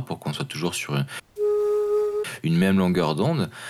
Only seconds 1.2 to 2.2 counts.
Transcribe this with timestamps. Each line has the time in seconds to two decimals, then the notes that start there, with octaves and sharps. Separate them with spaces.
1.38 G#4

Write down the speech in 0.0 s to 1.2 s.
pour qu'on soit toujours sur